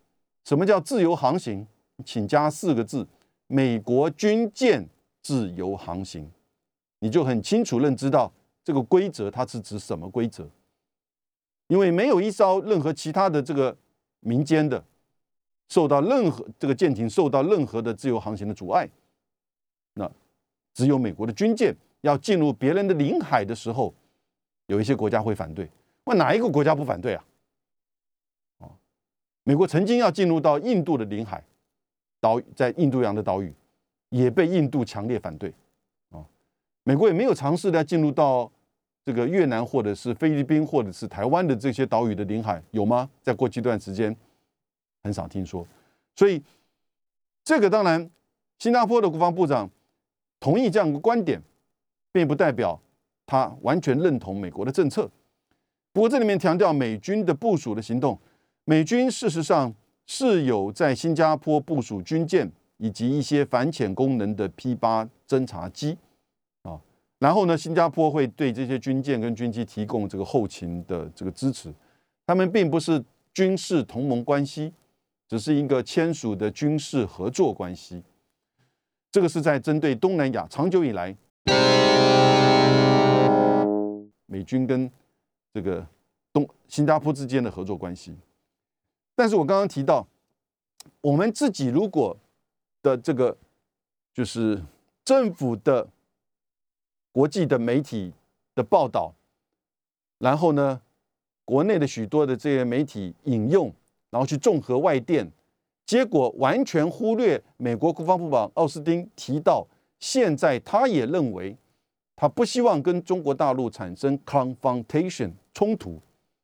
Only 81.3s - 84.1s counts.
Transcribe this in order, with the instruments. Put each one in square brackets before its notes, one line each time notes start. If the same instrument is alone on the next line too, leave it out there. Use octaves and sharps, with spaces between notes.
[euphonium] G#2 [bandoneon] C3 G3 [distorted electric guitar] G4 C5